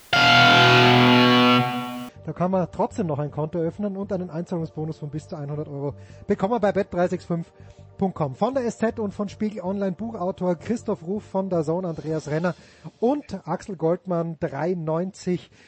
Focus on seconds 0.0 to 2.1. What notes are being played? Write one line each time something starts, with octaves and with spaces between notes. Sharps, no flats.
B2 F5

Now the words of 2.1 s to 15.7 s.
Da kann man trotzdem noch ein Konto öffnen und einen Einzahlungsbonus von bis zu 100 Euro bekommen bei bet365.com. Von der SZ und von Spiegel Online Buchautor Christoph Ruf von der Zone Andreas Renner und Axel Goldmann 390